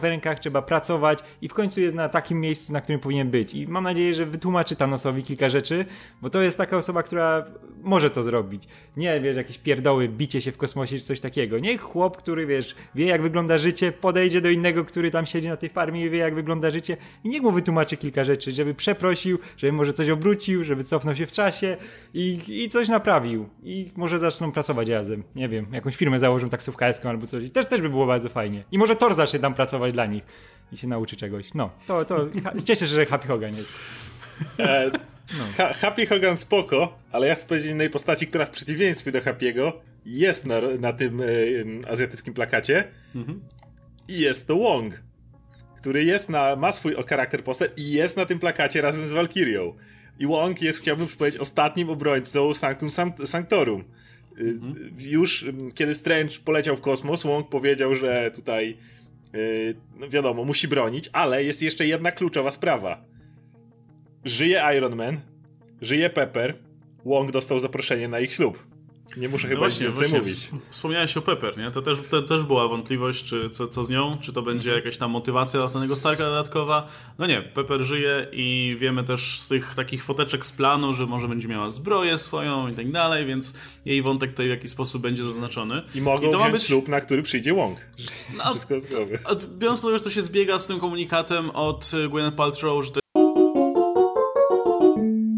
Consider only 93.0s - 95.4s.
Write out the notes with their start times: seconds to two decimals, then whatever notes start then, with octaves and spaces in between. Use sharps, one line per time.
93.15 D#4 F#4
93.36 D#4 F#4
93.55 C#4 F4
93.75 F4 A4
93.96 F#4 A#4
94.16 A4 C5
94.36 A#4 C#5
94.50 F#4 A#4
94.66 F4 A4
94.80 D#4 F#4
94.96 A3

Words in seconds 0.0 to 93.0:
w rękach, trzeba pracować i w końcu jest na takim miejscu, na którym powinien być. I mam nadzieję, że wytłumaczy Thanosowi kilka rzeczy, bo to jest taka osoba, która może to zrobić. Nie, wiesz, jakieś pierdoły, bicie się w kosmosie czy coś takiego. Niech chłop, który, wiesz, wie jak wygląda życie, podejdzie do innego, który tam siedzi na tej farmie i wie jak wygląda życie i niech mu wytłumaczy kilka rzeczy, żeby przeprosił, żeby może coś obrócił, żeby cofnął się w czasie i, i coś naprawił. I może zaczną pracować razem. Nie wiem, jakąś firmę założą taksówkarską albo coś. I też, też by było bardzo fajnie. I może Thor zacznie tam pracować dla nich i się nauczy czegoś. No, to, to cieszę się, że Happy Hogan jest. E, no. Happy Hogan spoko, ale ja chcę powiedzieć innej postaci, która w przeciwieństwie do Happy'ego jest na, na tym e, azjatyckim plakacie. Mhm. I jest to Wong który jest na, ma swój charakter postać i jest na tym plakacie razem z Valkyrią. I Wong jest, chciałbym powiedzieć, ostatnim obrońcą Sanctum Sanctorum. Mhm. Już kiedy Strange poleciał w kosmos, Wong powiedział, że tutaj yy, no wiadomo, musi bronić, ale jest jeszcze jedna kluczowa sprawa. Żyje Iron Man, żyje Pepper, Wong dostał zaproszenie na ich ślub. Nie muszę no chyba właśnie, więcej właśnie mówić. Wspomniałeś o Pepper, nie? To też, to też była wątpliwość, czy co, co z nią, czy to będzie mhm. jakaś tam motywacja dla tego Starka dodatkowa. No nie, Pepper żyje i wiemy też z tych takich foteczek z planu, że może będzie miała zbroję swoją i tak dalej, więc jej wątek tutaj w jakiś sposób będzie zaznaczony. I mogą I to ma być ślub, na który przyjdzie Wong. No, Wszystko z głowy. Biorąc pod uwagę, że to się zbiega z tym komunikatem od Gwyneth Paltrow, że to